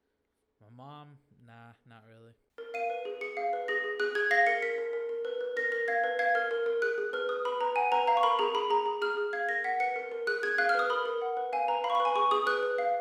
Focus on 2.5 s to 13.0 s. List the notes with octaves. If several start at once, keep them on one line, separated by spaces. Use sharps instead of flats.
A#4
F5 D#7
B4
G#4
G#4 C#7
F5
B4
G#4 A#6
G#4
G#4 F#6
G#4 G#6
F5 A#6
A#4 C#7
A#4 B6
A#4
A#4
A#4
B4
B4
A#4 A#6
A#4 A#6
F5 G#6
B4
F5 G#6
A#4 F6
A#4
A#4
G#4 F#6
G#4
B4 F6
B4 D#6
B4 B5
B4 A#5
F#5 G#5
B4 A#5
F5 A#5
C#6
A#4 B5
G#4 A#5
G#4 B5
G#4 A#5
G#4
G#4 F6
G#4
F5 G#6
A#4 A#6
F#5 B6
B4 C#7
A#4
A#4
G#4 F#6
G#4 G#6
F5 F#6
F6
B4 D#6
A#4 B5
A#4
F#5
B4
F5 G#5
B4 A#5
F5 B5
C#6
B4 B5
G#5
G#4 C#6
G#4 D#6
B4 F#6
B4
F5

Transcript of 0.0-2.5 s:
My mom, nah, not really.